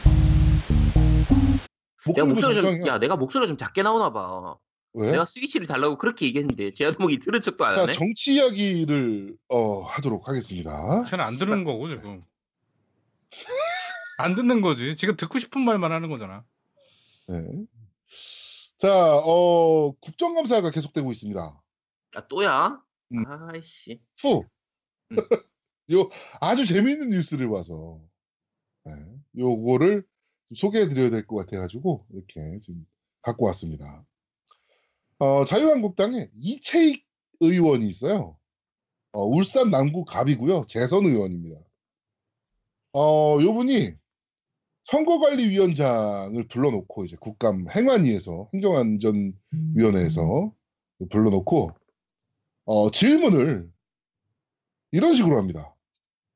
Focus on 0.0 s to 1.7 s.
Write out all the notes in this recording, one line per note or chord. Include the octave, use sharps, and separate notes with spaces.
G#1 C#2 D#3
G1 D2
A#1 D#3
D#1 G2 C4 C#4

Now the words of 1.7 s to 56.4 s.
내가 목소리 좀. 야, 내가 목소리가 좀 작게 나오나 봐. 왜? 내가 스위치를 달라고 그렇게 얘기했는데, 제아도목이 들은 척도 안 자, 하네? 정치 이야기를 어, 하도록 하겠습니다. 쟤는 안 듣는 거고 지금 안 듣는 거지 지금 듣고 싶은 말만 하는 거잖아 네. 자, 어, 국정감사가 계속되고 있습니다. 아, 또야? 음. 아이씨. 후. 음. 요 아주 재미있는 뉴스를 봐서 네, 요거를 좀 소개해드려야 될 것 같아가지고 이렇게 지금 갖고 왔습니다. 어, 자유한국당에 이채익 의원이 있어요. 어, 울산 남구 갑이고요. 재선 의원입니다. 어, 요분이 선거관리위원장을 불러놓고 이제 국감 행안위에서 행정안전위원회에서 불러놓고 어, 질문을 이런 식으로 합니다.